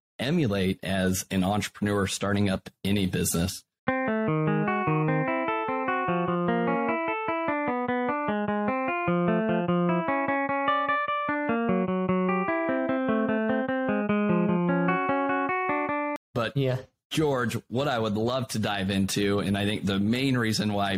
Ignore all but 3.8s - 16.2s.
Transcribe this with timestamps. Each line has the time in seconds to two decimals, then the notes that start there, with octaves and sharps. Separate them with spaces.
3.88 C4
4.08 A3
4.28 D#3
4.47 G#3
4.68 F#4
4.87 D#3
5.08 C4
5.28 E4
5.48 A4
5.68 C4
5.88 F#4
6.08 F3
6.28 F3
6.48 A#3
6.67 C#4
6.89 E4
7.08 A4
7.28 E4
7.48 D4
7.68 B3
7.88 B3
8.09 D4
8.28 G#3
8.48 G#3
8.68 C4
8.88 F4
9.08 F3
9.28 A3
9.49 F3
9.68 F3
9.89 E4
10.08 C#4
10.28 C#4
10.49 C#4
10.68 D5
10.89 D5
11.08 D5
11.29 D4
11.49 A#3
11.69 F#3
11.88 F#3
12.09 F#3
12.29 G4
12.48 E4
12.69 C4
12.89 C4
13.09 A3
13.29 A3
13.49 C4
13.69 C4
13.89 G#3
14.09 G#3
14.29 F3
14.49 F3
14.69 C#4
14.88 F#4
15.09 C#4
15.29 F#4
15.49 F#4
15.69 D4
15.89 D4